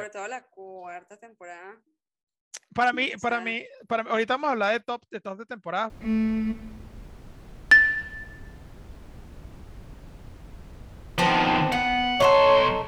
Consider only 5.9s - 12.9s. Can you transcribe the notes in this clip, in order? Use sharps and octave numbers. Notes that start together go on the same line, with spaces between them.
A3
A6
D#3 F3 B3 C4 D4
B3 F#5
B1 D#4 F#4 A4 C#5 C6